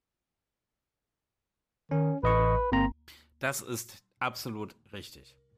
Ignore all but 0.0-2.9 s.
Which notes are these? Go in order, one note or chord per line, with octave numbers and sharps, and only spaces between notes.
D#3 C#4
A1 B4 D#5 C#6
G1 A#3 C4 A#5